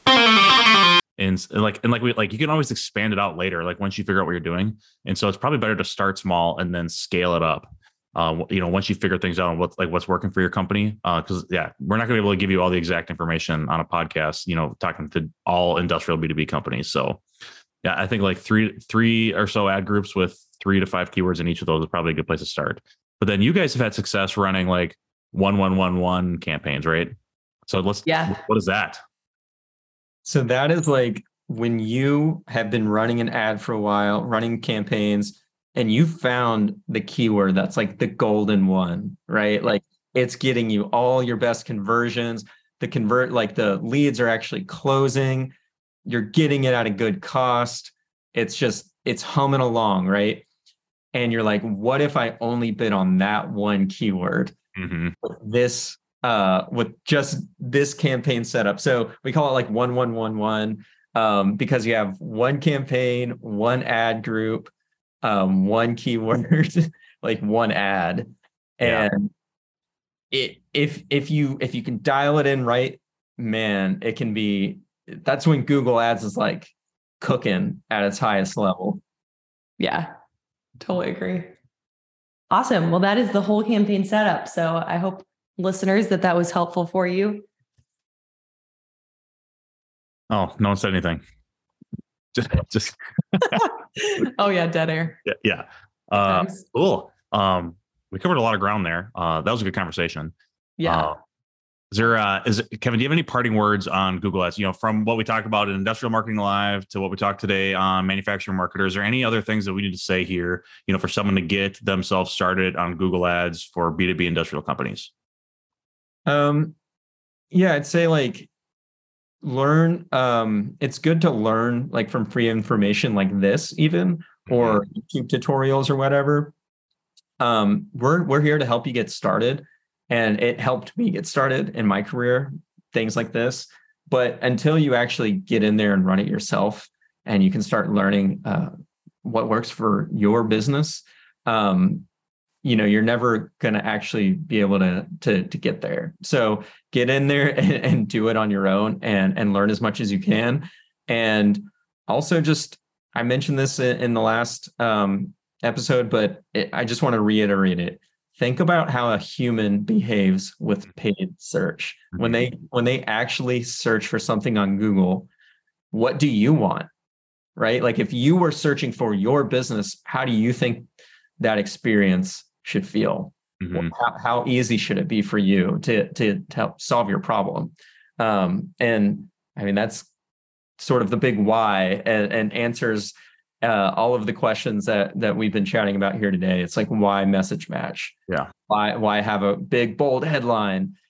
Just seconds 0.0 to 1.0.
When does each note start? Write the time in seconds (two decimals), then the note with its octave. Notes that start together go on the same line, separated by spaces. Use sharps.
0.07 C4
0.16 A#3
0.26 A3
0.36 G3
0.49 C4
0.57 A#3
0.66 A3
0.74 G3
0.83 F3